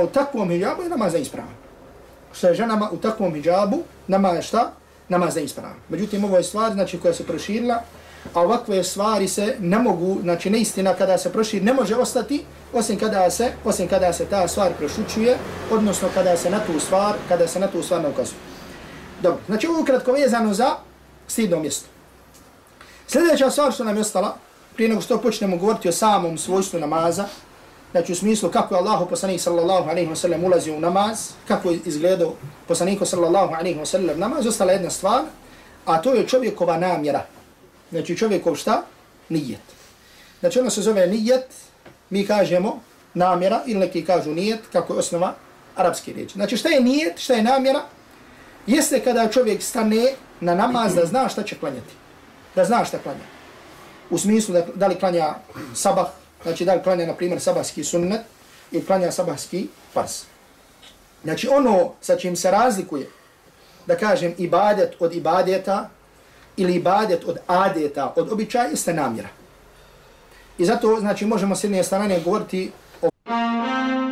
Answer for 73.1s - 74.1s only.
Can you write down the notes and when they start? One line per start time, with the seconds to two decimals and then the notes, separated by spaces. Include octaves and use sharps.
73.28 A#3
73.64 C4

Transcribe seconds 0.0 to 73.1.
u takvom hijabu je namaz ispravan sa ženama u takvom hijabu, nama je šta? Namaz ne ispravan. Međutim, ovo je stvar znači, koja se proširila, a ovakve stvari se ne mogu, znači neistina kada se proširi, ne može ostati, osim kada se, osim kada se ta stvar prošućuje, odnosno kada se na tu stvar, kada se na tu stvar ne ukazuje. Dobro, znači ovo ukratko vezano za stidno mjesto. Sljedeća stvar što nam je ostala, prije nego što počnemo govoriti o samom svojstvu namaza, znači u smislu kako je Allahu poslanik sallallahu alejhi ve sellem ulazio u namaz, kako je izgledao poslanik sallallahu alejhi ve sellem namaz, ostala jedna stvar, a to je čovjekova namjera. Znači čovjekov šta? Nijet. Znači ono se zove nijet, mi kažemo namjera, ili neki kažu nijet, kako je osnova arapske riječi. Znači šta je nijet, šta je namjera? Jeste kada čovjek stane na namaz da zna šta će klanjati. Da zna šta klanja. U smislu da, da li klanja sabah, znači da li klanja, na primjer, sabahski sunnet i klanja sabahski fars. Znači ono sa čim se razlikuje, da kažem, ibadet od ibadeta ili ibadet od adeta, od običaja, jeste namjera. I zato, znači, možemo s jedne strane govoriti o